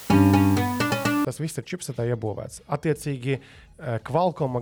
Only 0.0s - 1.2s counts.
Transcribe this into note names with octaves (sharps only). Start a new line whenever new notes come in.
G2 C#4
C#4
B3
D4
C#4
D4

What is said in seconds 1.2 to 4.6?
tas viss ir čipsetā iebūvēts. Attiecīgi, Qualcomm